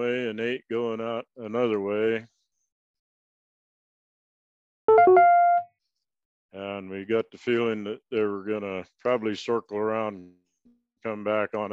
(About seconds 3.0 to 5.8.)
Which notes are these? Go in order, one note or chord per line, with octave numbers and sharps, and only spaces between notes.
A4
F5
F#4
F5